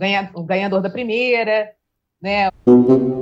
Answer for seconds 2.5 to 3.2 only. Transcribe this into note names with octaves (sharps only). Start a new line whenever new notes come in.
B2
C3